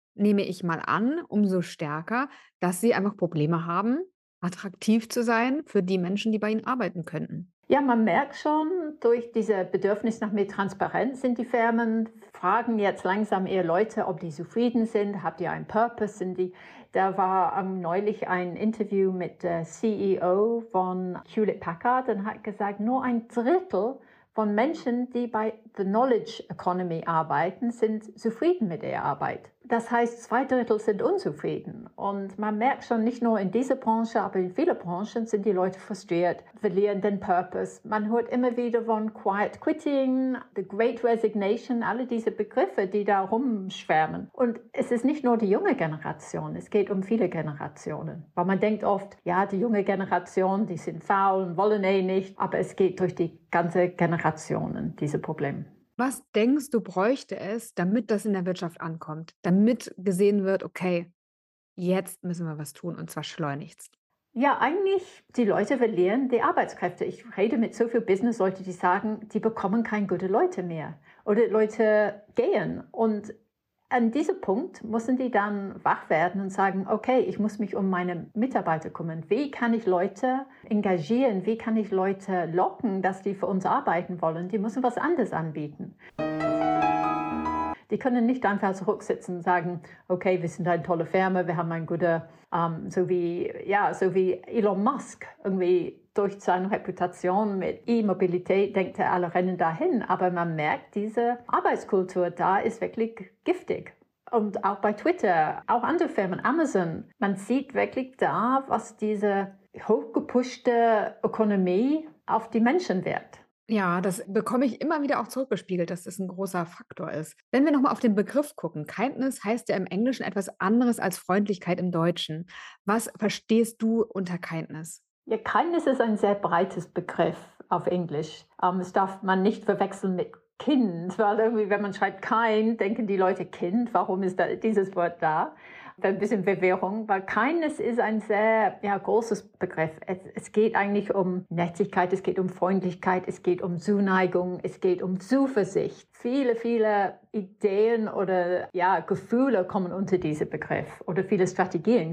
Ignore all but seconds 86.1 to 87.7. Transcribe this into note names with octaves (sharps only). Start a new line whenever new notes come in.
D#3 D#5
E5
D#3
F#5
E4
G#5
E4 D#6
D#2
B5